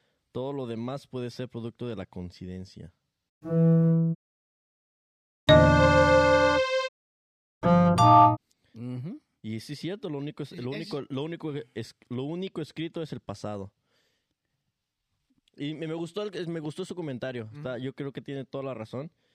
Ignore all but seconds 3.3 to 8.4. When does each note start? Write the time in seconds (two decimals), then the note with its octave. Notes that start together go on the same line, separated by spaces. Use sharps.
3.44 E3
5.49 E2 A#2 D3 D4 C5 D#5
7.63 G1 F3
7.98 A#2 D#4 F5 A5 D6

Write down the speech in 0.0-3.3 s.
Todo lo demás puede ser producto de la coincidencia.